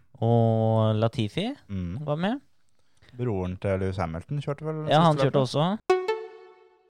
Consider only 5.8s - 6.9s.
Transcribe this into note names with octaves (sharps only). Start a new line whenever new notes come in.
F#4
A4